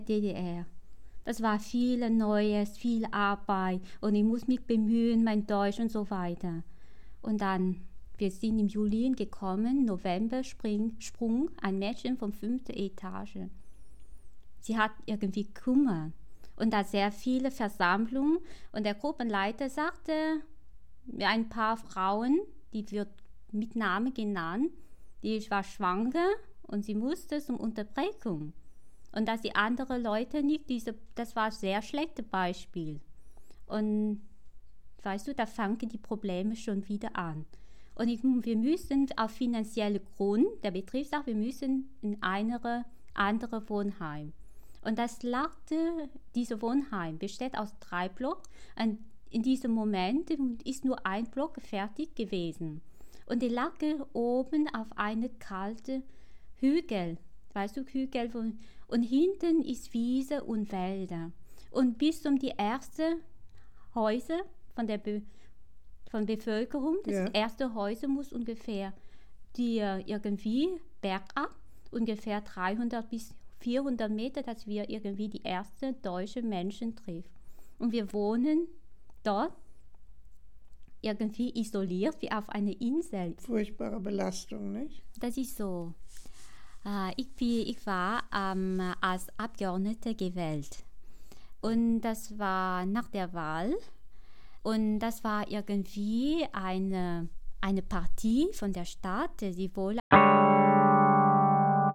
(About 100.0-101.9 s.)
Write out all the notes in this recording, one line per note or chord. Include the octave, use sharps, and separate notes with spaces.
D3 G3 G#3 C#5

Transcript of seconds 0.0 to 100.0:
DDR. Das war viel Neues, viel Arbeit und ich muss mich bemühen, mein Deutsch und so weiter. Und dann, wir sind im Juli gekommen, November spring, Sprung, ein Mädchen von fünfter Etage. sie hat irgendwie Kummer. Und da sehr viele Versammlungen und der Gruppenleiter sagte, ein paar Frauen, die wird mit Namen genannt, die war schwanger und sie musste zum Unterbrechung. Und dass die anderen Leute nicht, diese, das war ein sehr schlechtes Beispiel. Und weißt du, da fangen die Probleme schon wieder an. Und ich, wir müssen auf finanzielle Grund, der Betrieb sagt, wir müssen in eine andere Wohnheim. Und das lagte, diese Wohnheim besteht aus drei Blocks. Und in diesem Moment ist nur ein Block fertig gewesen. Und die lag oben auf eine kalte Hügel. Weißt du, Hügel. Und hinten ist Wiese und Wälder. Und bis um die ersten Häuser von der von Bevölkerung, das ja. erste Häuser muss ungefähr die irgendwie bergab, ungefähr 300 bis 400 Meter, dass wir irgendwie die ersten deutschen Menschen treffen. Und wir wohnen dort irgendwie isoliert wie auf einer Insel. Furchtbare Belastung, nicht? Das ist so. Äh, ich, bin, ich war ähm, als Abgeordnete gewählt. Und das war nach der Wahl. Und das war irgendwie eine, eine Partie von der Stadt. Sie wollen